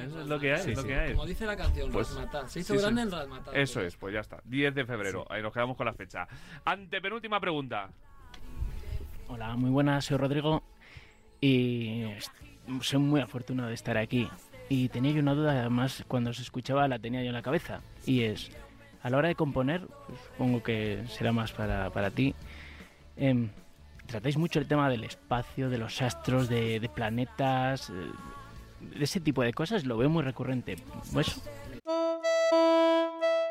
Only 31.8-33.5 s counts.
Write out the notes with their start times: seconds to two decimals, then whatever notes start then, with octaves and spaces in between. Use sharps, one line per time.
31.88 E4
32.24 E5
32.52 E4
33.22 E5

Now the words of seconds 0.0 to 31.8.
Eso es lo que hay. Lo que hay. Como dice la canción, Pues. Se hizo grande en Razmataz. Eso es, pues ya está. 10 de febrero. Ahí nos quedamos con la fecha. Antepenúltima pregunta. Hola, muy buenas, soy Rodrigo y soy muy afortunado de estar aquí. Y tenía yo una duda, además cuando os escuchaba la tenía yo en la cabeza. Y es, a la hora de componer, pues, supongo que será más para, para ti, em, tratáis mucho el tema del espacio, de los astros, de, de planetas, eh, de ese tipo de cosas, lo veo muy recurrente. Pues,